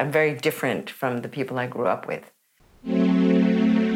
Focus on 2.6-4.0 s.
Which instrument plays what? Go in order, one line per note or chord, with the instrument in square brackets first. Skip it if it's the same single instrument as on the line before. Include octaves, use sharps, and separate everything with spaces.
[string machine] F#3 A3 C4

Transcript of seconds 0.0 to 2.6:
I'm very different from the people I grew up with.